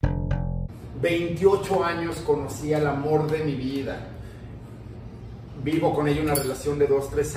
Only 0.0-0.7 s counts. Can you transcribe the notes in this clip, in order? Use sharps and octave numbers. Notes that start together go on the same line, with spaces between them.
F1 D3
F1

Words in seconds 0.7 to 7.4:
28 años, conocí al amor de mi vida. vivo con ella una relación de dos, tres